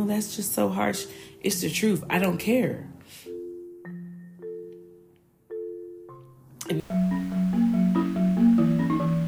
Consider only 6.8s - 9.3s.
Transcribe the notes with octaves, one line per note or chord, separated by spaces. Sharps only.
F#3
C#4
F#3
A#3
F#3
C#4 E4
F#3
A#3
E3 E4
C#4
D#4
E3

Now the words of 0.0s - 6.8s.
that's just so harsh. It's the truth. I don't care. If